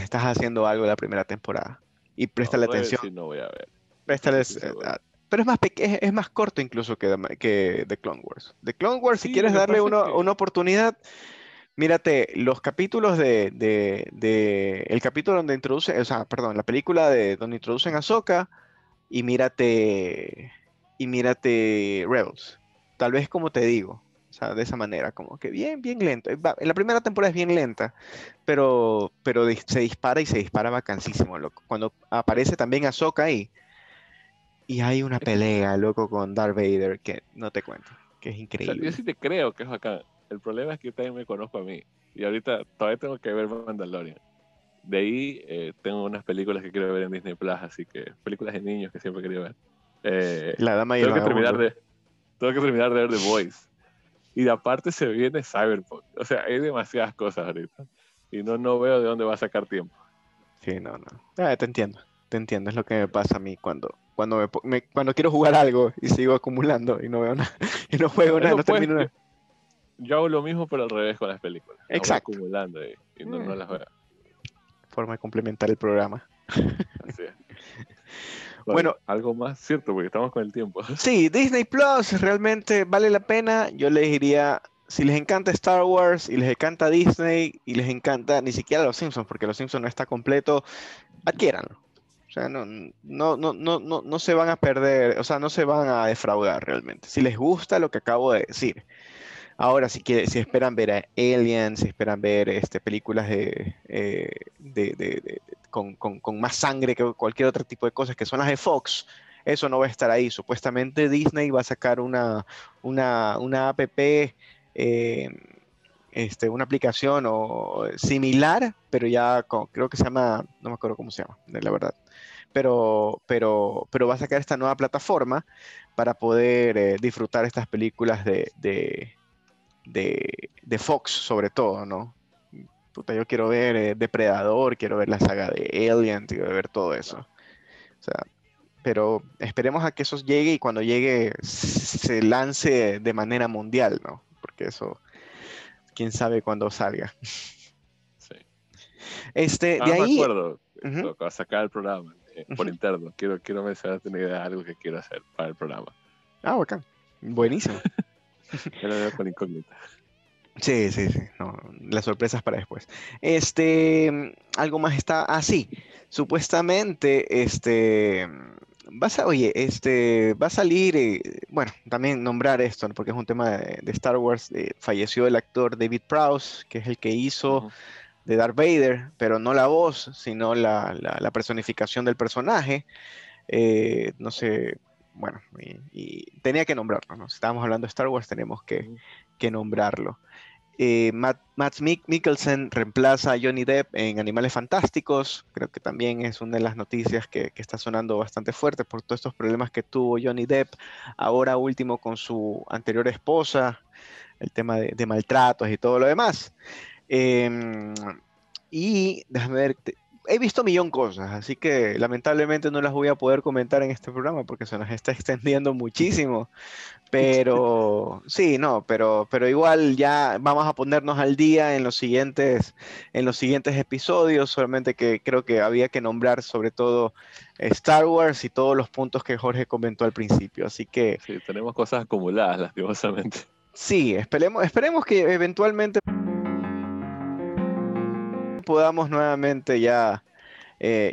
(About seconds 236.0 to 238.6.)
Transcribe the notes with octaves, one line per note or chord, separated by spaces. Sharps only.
F#2 F#3 G#3
F3
F#2
F#2
F#2
C#3
F#2
F3
F#3 G#3 C4
A#2
A#2
A#2
C4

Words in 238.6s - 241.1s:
podamos nuevamente ya eh,